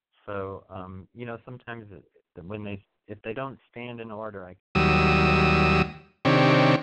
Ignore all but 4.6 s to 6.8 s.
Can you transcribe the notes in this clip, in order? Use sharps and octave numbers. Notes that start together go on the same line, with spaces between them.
D#2 F#3 G3 D#6 E6
C3 D#3 C4 D4 G4 C#5